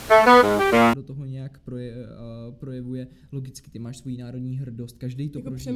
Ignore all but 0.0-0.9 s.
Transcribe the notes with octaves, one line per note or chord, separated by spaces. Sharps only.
A3
B3
G#2
G4
A#2